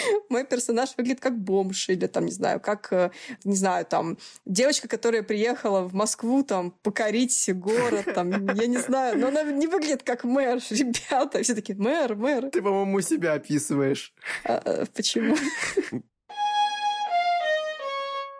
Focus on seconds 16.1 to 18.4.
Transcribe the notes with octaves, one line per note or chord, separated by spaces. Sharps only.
G#5
F5
D#5
C#5